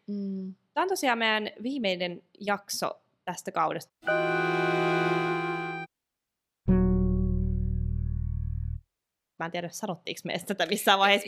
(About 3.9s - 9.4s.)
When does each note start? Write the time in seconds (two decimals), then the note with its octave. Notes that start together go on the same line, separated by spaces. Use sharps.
4.07 E3 F4 F#4 G#4 D#5 G5 F#6
6.68 D#1 F#3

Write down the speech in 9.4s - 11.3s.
Mä en tiedä, sanottiinko me tätä missään vaiheessa.